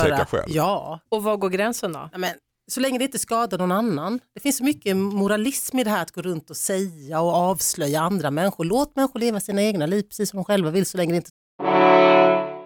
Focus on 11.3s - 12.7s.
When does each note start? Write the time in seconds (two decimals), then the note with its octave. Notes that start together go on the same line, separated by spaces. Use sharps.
11.61 D3 F#3 E4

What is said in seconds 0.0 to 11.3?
upptäcka göra. själv. Ja, Och var går gränsen då? Ja, men, så länge det inte skadar någon annan. Det finns så mycket moralism i det här att gå runt och säga och avslöja andra människor. Låt människor leva sina egna liv precis som de själva vill så länge det inte